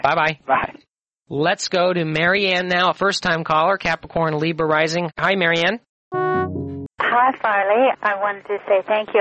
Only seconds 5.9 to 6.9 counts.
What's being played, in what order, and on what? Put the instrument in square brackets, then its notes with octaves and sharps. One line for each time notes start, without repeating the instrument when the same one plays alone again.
[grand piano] D#3 [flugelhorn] F#4
[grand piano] F#2
C#3